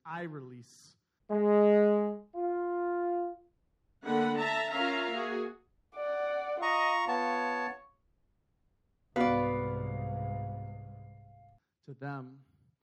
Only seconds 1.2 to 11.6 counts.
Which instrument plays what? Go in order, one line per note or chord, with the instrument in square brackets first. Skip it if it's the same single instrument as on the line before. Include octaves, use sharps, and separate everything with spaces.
[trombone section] G#3
F4
[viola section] D3 A3 A#3 F#5 B5
E5 A5 A#5
C#4 F4 A#4 E5 F5 A#5
A#3 F#4 G#4
[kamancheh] D5 F#5
[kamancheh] F4 [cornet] D#5 [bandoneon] A#5 C#6
[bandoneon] B3 A5 [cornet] C#5
[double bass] C2 G#2 [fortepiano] B3 F#4 [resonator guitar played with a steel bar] B4 D5 [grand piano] F5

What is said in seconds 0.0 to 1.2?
I release